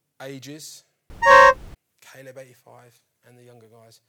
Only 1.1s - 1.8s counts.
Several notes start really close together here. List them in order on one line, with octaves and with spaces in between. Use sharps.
A#5 C#5 C5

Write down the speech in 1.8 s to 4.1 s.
Caleb 85 and the younger guys.